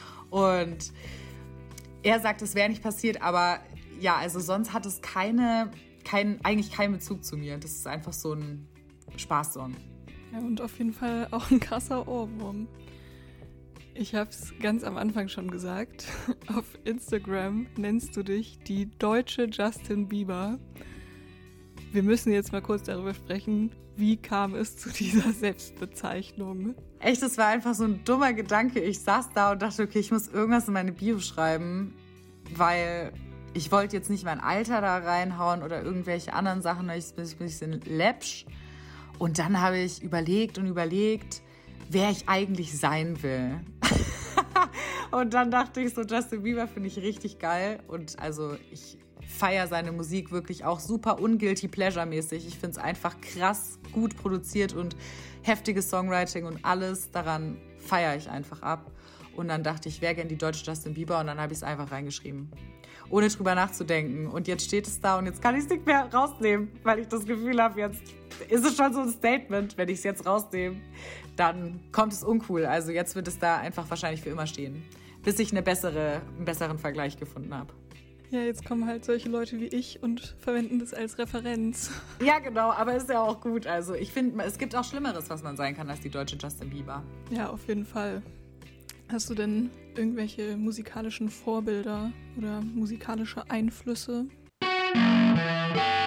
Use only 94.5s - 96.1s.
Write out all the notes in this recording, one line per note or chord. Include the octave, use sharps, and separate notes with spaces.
F#4
F#3 A#3
E3
A4 G5